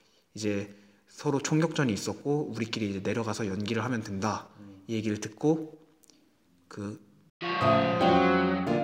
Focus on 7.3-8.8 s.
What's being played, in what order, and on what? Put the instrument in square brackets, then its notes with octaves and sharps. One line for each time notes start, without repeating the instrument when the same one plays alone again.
[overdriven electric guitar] F3 C#5 [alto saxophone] F4
[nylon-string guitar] A2 C#3 A3 [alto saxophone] C5 [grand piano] D#6
[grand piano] F2 C#4 G5 [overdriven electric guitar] F#3 [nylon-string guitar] G#3 F4
[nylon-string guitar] D3 A#3 [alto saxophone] F4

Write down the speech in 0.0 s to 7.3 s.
이제 서로 총격전이 있었고 우리끼리 이제 내려가서 연기를 하면 된다. 이 얘기를 듣고 그